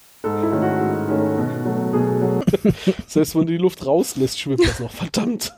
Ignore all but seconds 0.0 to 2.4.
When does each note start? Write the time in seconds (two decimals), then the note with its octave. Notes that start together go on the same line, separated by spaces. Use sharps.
0.24 G#2 A4
0.43 E4
0.52 D#3 A3 C#4
0.62 F#4
0.81 G#2
1.09 D#3 A3 C#4
1.37 B2
1.65 F#3 A3
1.93 B2 G#4
2.21 F#3 A3